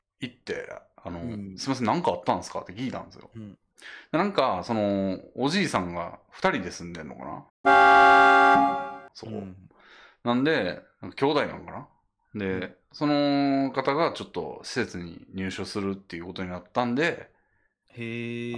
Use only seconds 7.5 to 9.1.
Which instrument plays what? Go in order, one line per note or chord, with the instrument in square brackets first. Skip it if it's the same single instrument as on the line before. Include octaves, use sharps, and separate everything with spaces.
[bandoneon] C#4 G4 F5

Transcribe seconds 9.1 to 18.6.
そこ。うんなんで、なんか兄弟なんかな？で、うんその方がちょっと施設に入所するっていうことになったんで、へえ。